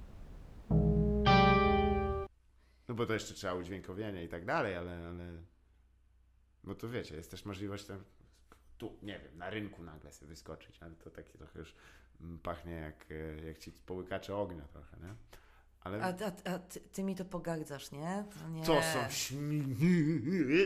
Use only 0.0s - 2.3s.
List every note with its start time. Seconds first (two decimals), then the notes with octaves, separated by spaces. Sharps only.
0.71 B1 D#3 E3 G#3
1.26 C3 F#3 G4 D5 G5
1.64 D#1